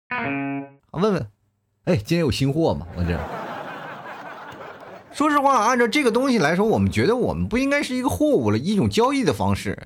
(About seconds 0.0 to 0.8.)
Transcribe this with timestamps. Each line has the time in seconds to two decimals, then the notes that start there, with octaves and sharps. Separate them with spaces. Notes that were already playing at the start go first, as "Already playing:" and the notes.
0.11 B3
0.18 A#3
0.25 C#3